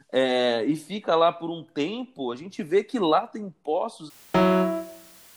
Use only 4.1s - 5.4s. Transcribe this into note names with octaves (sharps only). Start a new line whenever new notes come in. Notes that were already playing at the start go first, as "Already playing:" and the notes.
F#3 E4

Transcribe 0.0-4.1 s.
é, e fica lá por um tempo, a gente vê que lá tem impostos